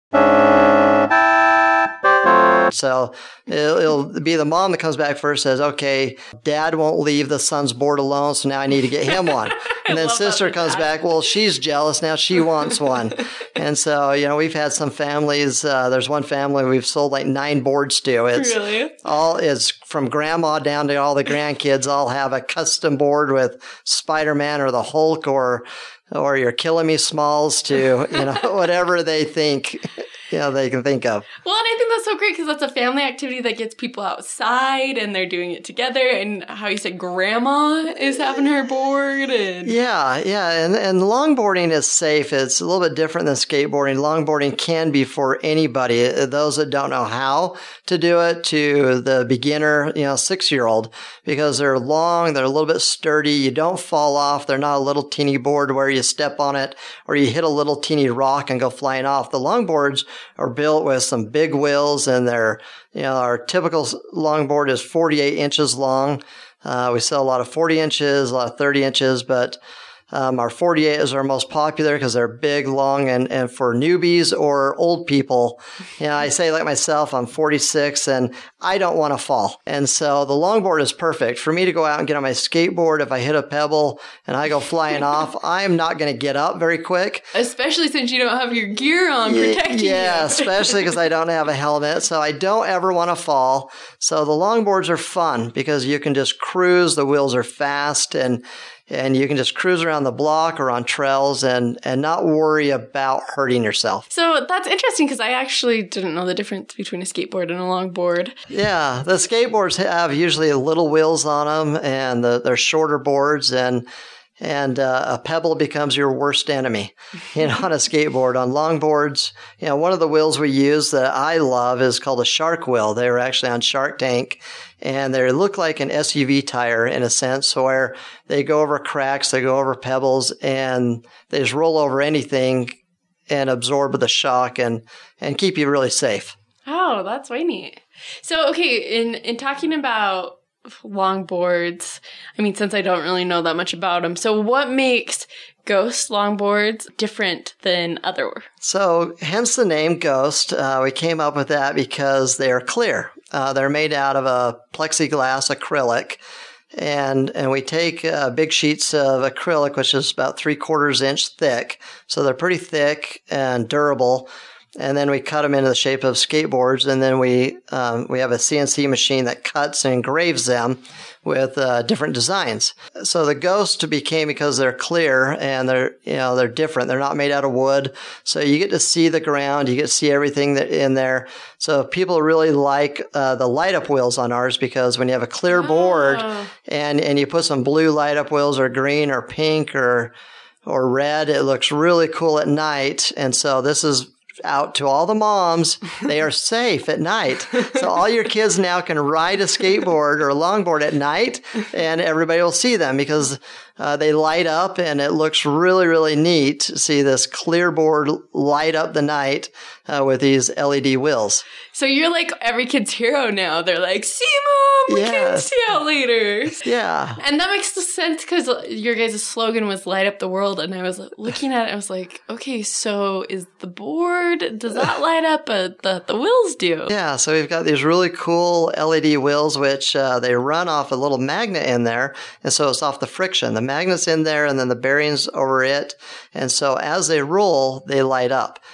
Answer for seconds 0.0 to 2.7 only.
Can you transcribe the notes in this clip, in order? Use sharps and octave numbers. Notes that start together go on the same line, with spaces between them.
G#2 C#4 D4 E5
E4 G5 A5
G4 C5 D5
F#3 A3 C4 F4 C5 C#5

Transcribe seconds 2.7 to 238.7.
So it'll, it'll be the mom that comes back first, says, "Okay, dad won't leave the son's board alone, so now I need to get him one." And then sister comes back. Well, she's jealous now. She wants one. and so, you know, we've had some families. Uh, there's one family we've sold like nine boards to. It's really? all is from grandma down to all the grandkids all have a custom board with Spider-Man or the Hulk or or your killing me smalls to, you know, whatever they think you know, they can think of. Well, and I think that's so great because that's a family activity that gets people outside and they're doing it together. And how you said grandma is having her board and yeah, yeah, and and longboarding is safe. It's a little bit different than skateboarding. Longboarding can be for anybody. Those that don't know how to do it to the beginner, you know, six year old because they're long, they're a little bit sturdy. You don't fall off. They're not a little teeny board where you step on it or you hit a little teeny rock and go flying off. The longboards are built with some big wheels and they're, you know, our typical longboard is 48 inches long. Uh, we sell a lot of 40 inches, a lot of 30 inches, but um, our 48 is our most popular because they're big, long, and, and for newbies or old people, you know, I say like myself, I'm 46 and I don't want to fall. And so the longboard is perfect for me to go out and get on my skateboard. If I hit a pebble and I go flying off, I'm not going to get up very quick. Especially since you don't have your gear on protecting yeah, you. Yeah, especially because I don't have a helmet. So I don't ever want to fall. So the longboards are fun because you can just cruise. The wheels are fast and and you can just cruise around the block or on trails and and not worry about hurting yourself. So that's interesting because I actually didn't know the difference between a skateboard and a longboard. Yeah, the skateboards have usually little wheels on them, and the, they're shorter boards and and uh, a pebble becomes your worst enemy. You know, on a skateboard, on longboards, you know, one of the wheels we use that I love is called a shark wheel. They were actually on Shark Tank, and they look like an SUV tire in a sense, where they go over cracks, they go over pebbles, and they just roll over anything and absorb the shock and and keep you really safe. Oh, that's way neat. So, okay, in in talking about longboards. I mean, since I don't really know that much about them. So what makes ghost longboards different than other? So hence the name ghost. Uh, we came up with that because they're clear. Uh, they're made out of a plexiglass acrylic. And, and we take uh, big sheets of acrylic, which is about three quarters inch thick. So they're pretty thick and durable and then we cut them into the shape of skateboards, and then we um, we have a CNC machine that cuts and engraves them with uh, different designs. So the ghost became because they're clear and they're you know they're different. They're not made out of wood, so you get to see the ground, you get to see everything that in there. So people really like uh, the light up wheels on ours because when you have a clear board and and you put some blue light up wheels or green or pink or or red. It looks really cool at night. And so this is out to all the moms. They are safe at night. So all your kids now can ride a skateboard or a longboard at night and everybody will see them because uh, they light up and it looks really, really neat to see this clear board light up the night uh, with these LED wheels. So you're like every kid's hero now. They're like, see, mom, we can Yes. see out later. Yeah. And that makes sense because your guys' slogan was light up the world. And I was looking at it, I was like, okay, so is the board, does that light up? But the, the wheels do. Yeah, so we've got these really cool LED wheels, which uh, they run off a little magnet in there, and so it's off the friction. The magnet's in there, and then the bearings over it, and so as they roll, they light up.